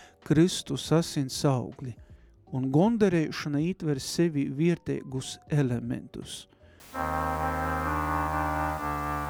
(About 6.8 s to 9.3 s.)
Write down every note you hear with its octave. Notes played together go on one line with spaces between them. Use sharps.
D#2 D#3 C4
C4
D4
D4
D2 D3 D4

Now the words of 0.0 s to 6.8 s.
Kristus asins augli, un gondarēšana ietver sevi vietēgus elementus.